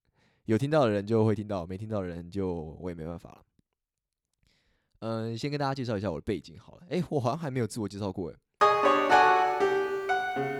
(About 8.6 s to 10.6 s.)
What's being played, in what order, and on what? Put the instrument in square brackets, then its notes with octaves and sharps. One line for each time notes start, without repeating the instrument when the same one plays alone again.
[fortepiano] G#4 D#5 G#5 C#6 D#6
D4 G4 C#5
F#4 A4 D5 F#5 G#5 D6
G4
F#5
C#3